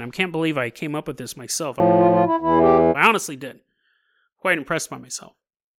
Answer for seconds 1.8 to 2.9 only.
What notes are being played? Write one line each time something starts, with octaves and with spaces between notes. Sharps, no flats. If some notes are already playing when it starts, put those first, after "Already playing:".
Already playing: A2 F3
F4
F4
E4
E2 E3 E4
G4